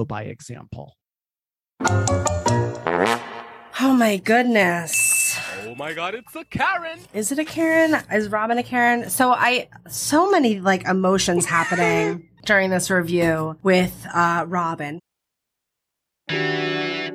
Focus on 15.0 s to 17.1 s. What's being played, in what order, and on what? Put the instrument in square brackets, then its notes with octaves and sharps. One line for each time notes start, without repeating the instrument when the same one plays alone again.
[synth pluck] D#3 F#3 G4 [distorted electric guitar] E3 [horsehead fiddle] D4 F#4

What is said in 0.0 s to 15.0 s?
by example. Oh my goodness. Oh my god, it's a Karen! Is it a Karen? Is Robin a Karen? So I, so many like emotions happening during this review with uh, Robin.